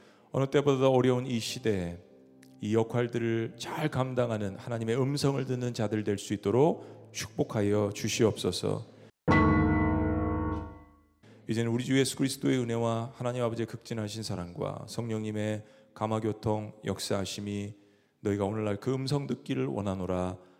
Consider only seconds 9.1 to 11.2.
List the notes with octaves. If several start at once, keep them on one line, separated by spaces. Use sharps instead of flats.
G1 D#2 A3 C#6 B6